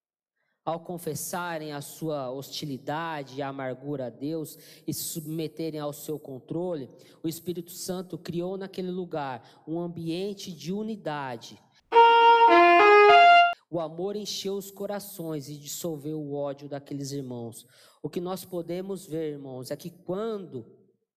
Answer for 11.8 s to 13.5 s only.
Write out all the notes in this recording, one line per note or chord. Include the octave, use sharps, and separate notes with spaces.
A#4
F4
G#4
F5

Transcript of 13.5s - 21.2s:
o amor encheu os corações e dissolveu o ódio daqueles irmãos. O que nós podemos ver, irmãos, é que quando